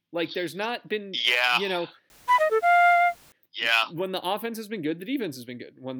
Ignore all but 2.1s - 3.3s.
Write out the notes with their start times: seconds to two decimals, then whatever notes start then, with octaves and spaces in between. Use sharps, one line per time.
2.28 B5
2.40 D#5
2.51 A4
2.62 F5